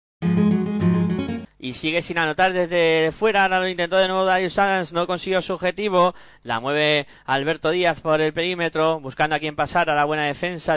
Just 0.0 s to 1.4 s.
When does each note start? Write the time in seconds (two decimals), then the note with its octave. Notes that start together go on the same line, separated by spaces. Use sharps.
0.22 G#2 F3 G#3
0.37 G#3
0.51 F#3
0.66 G#3
0.79 G#2 F3 F#3
0.94 G#3
1.09 F#3
1.18 C#4
1.28 A#3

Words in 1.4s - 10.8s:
y sigue sin anotar desde fuera. Ahora lo intentó de nuevo Darius Adams, no consiguió su objetivo. La mueve Alberto Díaz por el perímetro, buscando a quien pasar a la buena defensa